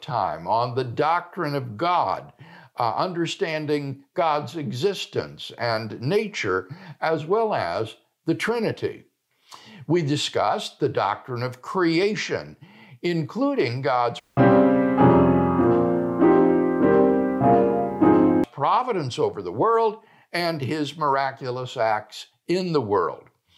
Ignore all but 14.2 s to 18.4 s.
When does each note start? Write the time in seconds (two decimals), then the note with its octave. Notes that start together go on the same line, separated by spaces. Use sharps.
14.37 C#3 G3 C4 G4
14.98 F2 C3 G3 C#4 G#4
15.58 A#2 F3 C4
16.19 F3 C4 D#4 G4
16.80 D#3 G3 C4 G4
17.41 C#3 G3 A#3 F4 G#4
18.01 G#2 F3 C4 D#4 G#4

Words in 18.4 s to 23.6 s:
providence over the world and his miraculous acts in the world.